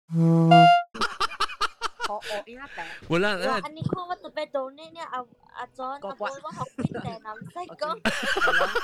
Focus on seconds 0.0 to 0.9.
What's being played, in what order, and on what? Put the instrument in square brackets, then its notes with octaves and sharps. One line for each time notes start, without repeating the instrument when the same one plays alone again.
[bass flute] E3
[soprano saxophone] F5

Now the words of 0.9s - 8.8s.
我我应该病。冇啦，哇！你看我特别到呢呢阿 阿 John 阿妹我学 边定啊，唔使讲。